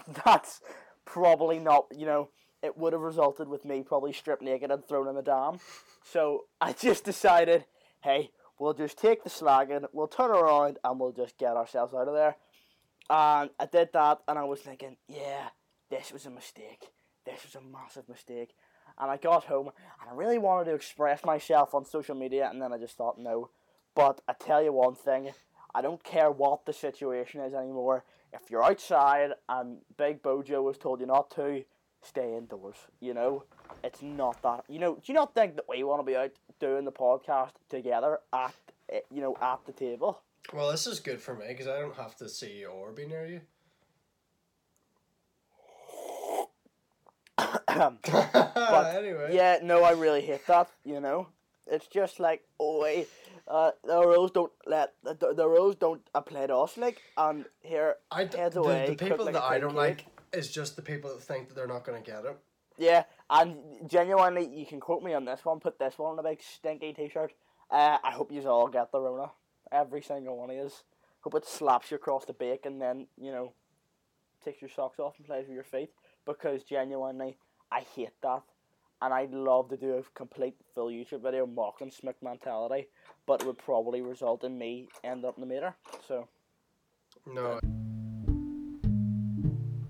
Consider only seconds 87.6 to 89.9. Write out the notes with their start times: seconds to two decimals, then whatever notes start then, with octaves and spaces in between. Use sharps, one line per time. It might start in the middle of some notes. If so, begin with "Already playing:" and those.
87.63 A2
88.28 B3 D4
88.84 A2 G#3
89.44 A#2 D3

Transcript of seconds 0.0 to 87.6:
that's probably not, you know, it would have resulted with me probably stripped naked and thrown in the dam. So I just decided, hey, we'll just take the slagging, we'll turn around, and we'll just get ourselves out of there. And I did that, and I was thinking, yeah, this was a mistake. This was a massive mistake. And I got home, and I really wanted to express myself on social media, and then I just thought, no. But I tell you one thing, I don't care what the situation is anymore. If you're outside and Big Bojo has told you not to, stay indoors. You know, it's not that. You know, do you not think that we want to be out doing the podcast together at, eh, you know, at the table? Well, this is good for me because I don't have to see you or be near you. anyway. Yeah, no, I really hate that. You know, it's just like, oh, wait, uh, the rules don't let the, the rules don't apply to us. Like, and here, I d- heads the, away. the people cook that I don't cake. like is just the people that think that they're not going to get it. Yeah, and genuinely, you can quote me on this one. Put this one on a big stinky T-shirt. Uh, I hope you all get the Rona. Every single one of you. Hope it slaps you across the back and then you know takes your socks off and plays with your feet. Because genuinely, I hate that, and I'd love to do a complete full YouTube video mocking Smick mentality, but it would probably result in me end up in the meter. So No,